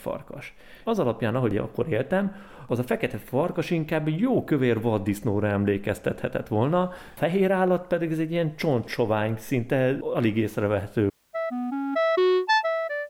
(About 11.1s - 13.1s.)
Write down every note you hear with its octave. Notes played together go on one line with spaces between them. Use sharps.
E5
B3
C#4
E5
F#4
A5
E5
D5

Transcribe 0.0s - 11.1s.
farkas. Az alapján, ahogy akkor éltem, az a fekete farkas inkább jó kövér vaddisznóra emlékeztethetett volna, fehér állat pedig ez egy ilyen csontsovány, szinte alig észrevehető